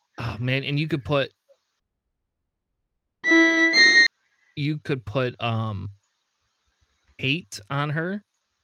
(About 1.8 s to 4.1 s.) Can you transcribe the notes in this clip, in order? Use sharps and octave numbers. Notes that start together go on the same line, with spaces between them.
E4 B6
A#6 C7